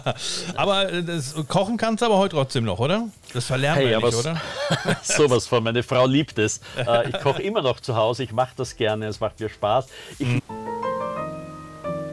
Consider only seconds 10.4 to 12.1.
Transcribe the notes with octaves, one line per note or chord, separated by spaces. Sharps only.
A2 A4 A5
A#4 A#5
C5 C6
D5 D6
F2 D#3 D#5 D#6
F2 D#3 D5 D6